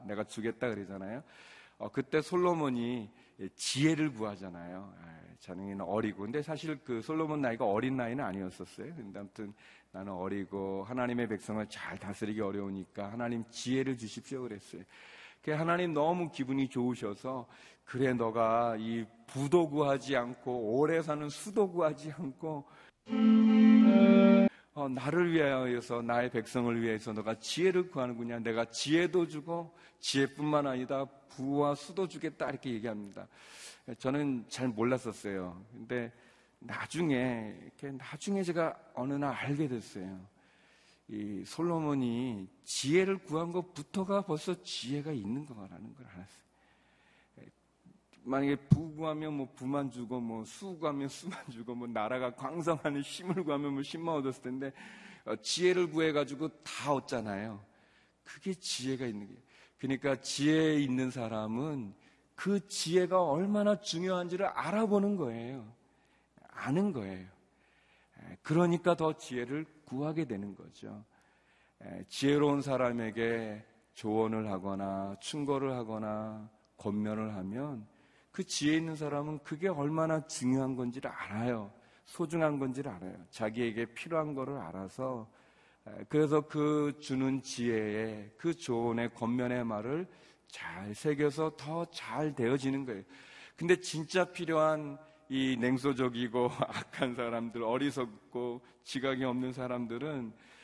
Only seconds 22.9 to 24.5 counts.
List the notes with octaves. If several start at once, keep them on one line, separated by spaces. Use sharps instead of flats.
A3 C4
A3 C4
G3 A#3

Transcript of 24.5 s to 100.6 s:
어, 나를 위하여서 나의 백성을 위해서 너가 지혜를 구하는구냐. 내가 지혜도 주고 지혜뿐만 아니다 부와 수도 주겠다 이렇게 얘기합니다. 저는 잘 몰랐었어요. 근데 나중에 이렇게 나중에 제가 어느 날 알게 됐어요. 이 솔로몬이 지혜를 구한 것부터가 벌써 지혜가 있는 거라는 걸 알았어요. 만약에 부 구하면 뭐 부만 주고 뭐 수 구하면 수만 주고 뭐 나라가 광성하는 힘을 구하면 뭐 힘만 얻었을 텐데 어, 지혜를 구해 가지고 다 얻잖아요. 그게 지혜가 있는 거예요. 그러니까 지혜 있는 사람은 그 지혜가 얼마나 중요한지를 알아보는 거예요. 아는 거예요. 그러니까 더 지혜를 구하게 되는 거죠. 지혜로운 사람에게 조언을 하거나 충고를 하거나 권면을 하면 그 지혜 있는 사람은 그게 얼마나 중요한 건지를 알아요. 소중한 건지를 알아요. 자기에게 필요한 거를 알아서 그래서 그 주는 지혜에 그 조언의 겉면의 말을 잘 새겨서 더 잘 되어지는 거예요. 근데 진짜 필요한 이 냉소적이고 악한 사람들, 어리석고 지각이 없는 사람들은